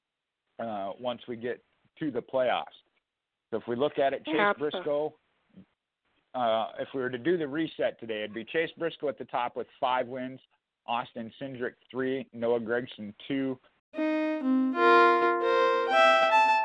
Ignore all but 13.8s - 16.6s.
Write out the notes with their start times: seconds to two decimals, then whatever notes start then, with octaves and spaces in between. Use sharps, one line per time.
13.95 D#4
14.43 C4
14.75 F4 A#4
15.42 A#4 C5
15.89 E5 G5
16.32 A5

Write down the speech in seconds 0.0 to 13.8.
uh, once we get to the playoffs. So if we look at it, Chase Briscoe uh, if we were to do the reset today, it'd be Chase Briscoe at the top with five wins, Austin Cindric three, Noah Gragson two,